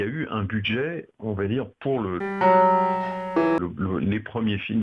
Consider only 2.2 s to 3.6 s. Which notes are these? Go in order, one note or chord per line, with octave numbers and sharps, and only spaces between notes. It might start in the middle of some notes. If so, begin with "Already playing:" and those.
Already playing: G3
F#3
E3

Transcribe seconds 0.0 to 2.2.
y a eu un budget, on va dire, pour le,